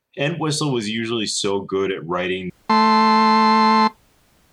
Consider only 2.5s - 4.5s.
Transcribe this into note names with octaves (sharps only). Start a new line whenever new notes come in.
A3 C6